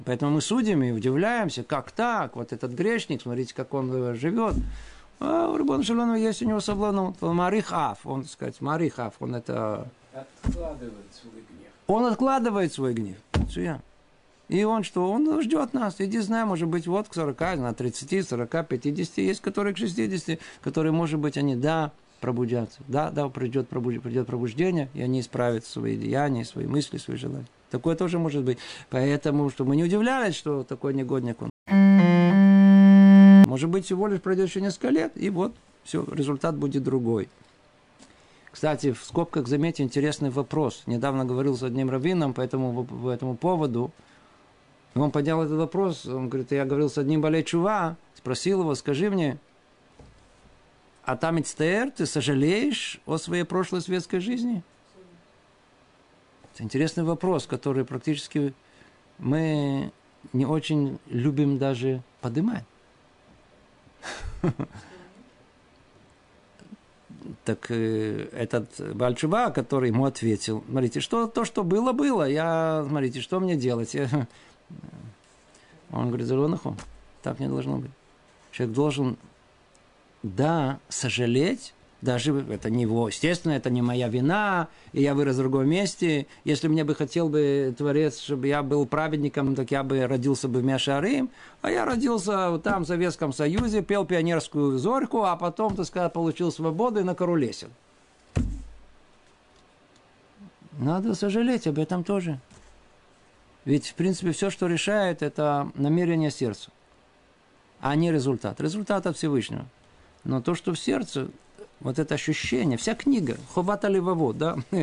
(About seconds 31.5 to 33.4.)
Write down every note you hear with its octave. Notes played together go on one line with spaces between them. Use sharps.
G3
F3
G3